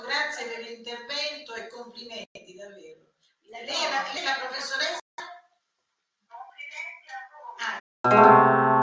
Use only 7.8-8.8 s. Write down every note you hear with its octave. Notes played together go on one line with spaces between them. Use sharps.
B2
G#3
A3
C3